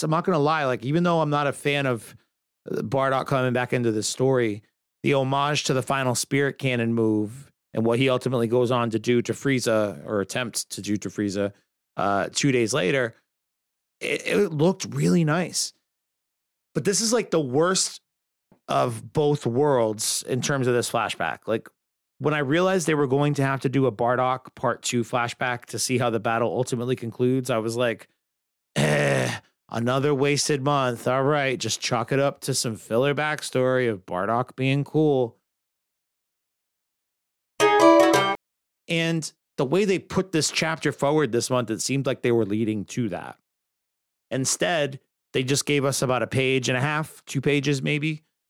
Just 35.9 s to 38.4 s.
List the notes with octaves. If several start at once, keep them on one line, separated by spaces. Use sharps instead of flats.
D#4 G#4
E4 D5
E4 F#4
G3 F5 G5